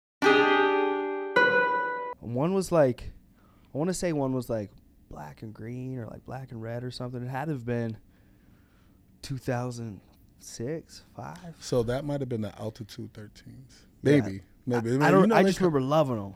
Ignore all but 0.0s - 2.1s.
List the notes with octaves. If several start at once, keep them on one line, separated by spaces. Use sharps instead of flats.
D4 G4 G#4
B4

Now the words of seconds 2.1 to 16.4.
One was like, I want to say one was like black and green or like black and red or something. It had to have been 2006, five. So that might have been the altitude 13s. Maybe, Yeah. maybe. I, I You don't. know, I just come- remember loving them.